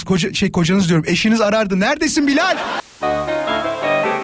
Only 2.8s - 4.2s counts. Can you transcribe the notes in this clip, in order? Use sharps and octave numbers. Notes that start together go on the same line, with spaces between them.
D2 F#4 D#5
C#4 D#4 F4
D2 A2 D#4 E4 E5 F5
A2 E4 C5
D3 G3 B3 C#5 D#5
C#3 A3 B3 C4 G4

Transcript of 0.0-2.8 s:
Koca, şey kocanız diyorum. Eşiniz arardı. Neredesin Bilal?